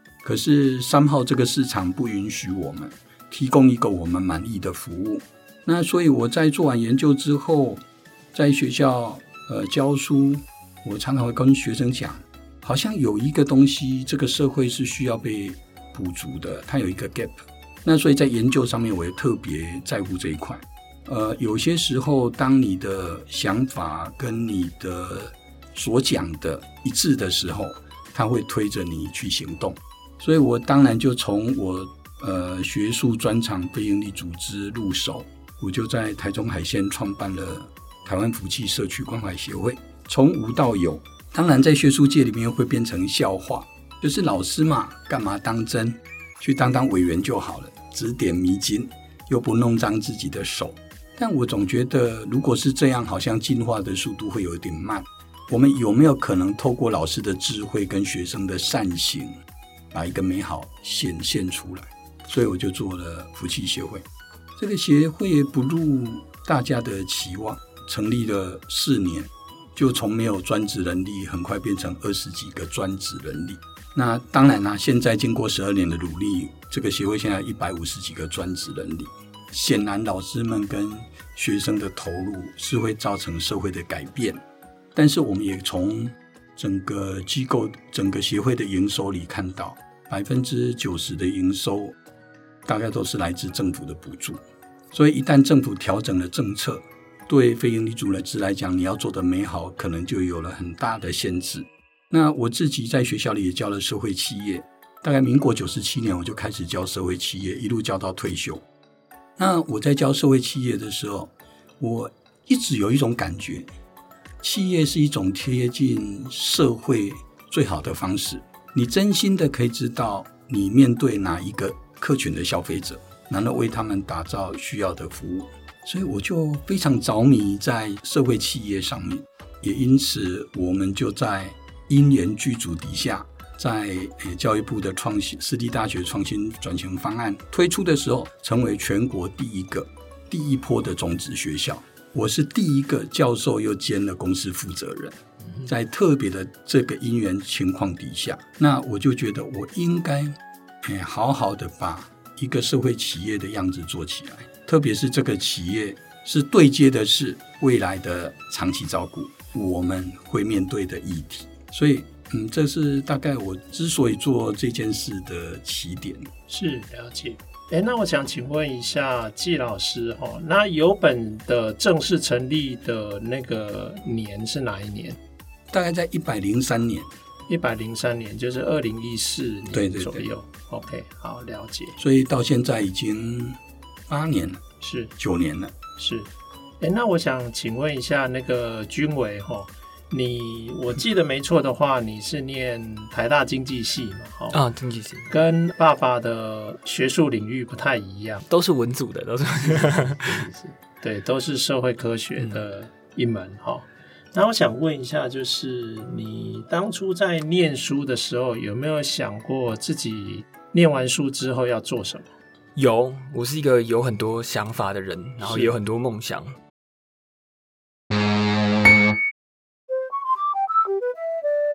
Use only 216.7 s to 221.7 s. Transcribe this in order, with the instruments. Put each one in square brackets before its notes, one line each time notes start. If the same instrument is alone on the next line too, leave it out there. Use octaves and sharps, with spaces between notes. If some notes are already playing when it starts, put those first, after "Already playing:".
[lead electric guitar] G#2
[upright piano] C#7
[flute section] C5
C#6
C6
D6
G5
E6
G4
B4
E5
D5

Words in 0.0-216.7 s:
可是三号这个市场不允许我们提供一个我们满意的服务。那所以我在做完研究之后，在学校呃教书，我常常会跟学生讲，好像有一个东西，这个社会是需要被 补足的，它有一个 gap。那所以在研究上面，我也特别在乎这一块。呃，有些时候，当你的想法跟你的所讲的一致的时候，他会推着你去行动。所以我当然就从我呃学术专长非营利组织入手，我就在台中海线创办了台湾福气社区关怀协会，从无到有。当然，在学术界里面会变成笑话，就是老师嘛，干嘛当真？去当当委员就好了，指点迷津，又不弄脏自己的手。但我总觉得，如果是这样，好像进化的速度会有点慢。我们有没有可能透过老师的智慧跟学生的善行，把一个美好显现出来？所以我就做了福气协会。这个协会不入大家的期望，成立了四年，就从没有专职人力，很快变成二十几个专职人力。那当然啦，现在经过十二年的努力，这个协会现在一百五十几个专职人力。显然，老师们跟学生的投入是会造成社会的改变，但是我们也从整个机构、整个协会的营收里看到，百分之九十的营收大概都是来自政府的补助。所以，一旦政府调整了政策，对非营利组织来讲，你要做的美好，可能就有了很大的限制。那我自己在学校里也教了社会企业，大概民国九十七年我就开始教社会企业，一路教到退休。那我在教社会企业的时候，我一直有一种感觉，企业是一种贴近社会最好的方式。你真心的可以知道你面对哪一个客群的消费者，然后为他们打造需要的服务。所以我就非常着迷在社会企业上面，也因此我们就在因缘具足底下，在教育部的创新私立大学创新转型方案推出的时候，成为全国第一个第一波的种子学校。我是第一个教授又兼了公司负责人，在特别的这个因缘情况底下，那我就觉得我应该好好的把一个社会企业的样子做起来。特别是这个企业是对接的是未来的长期照顾，我们会面对的议题，所以嗯，这是大概我之所以做这件事的起点。是了解。哎，那我想请问一下季老师哈，那友本的正式成立的那个年是哪一年？大概在一百零三年。一百零三年就是二零一四年左右。对对对。OK，好，了解。所以到现在已经。八年了，是九年了，是。哎，那我想请问一下，那个君维哈，你我记得没错的话，你是念台大经济系嘛？哈啊，经济系，跟爸爸的学术领域不太一样，都是文组的，都是，对，都是社会科学的一门哈。嗯。那我想问一下，就是你当初在念书的时候，有没有想过自己念完书之后要做什么？有，我是一个有很多想法的人，然后也有很多梦想，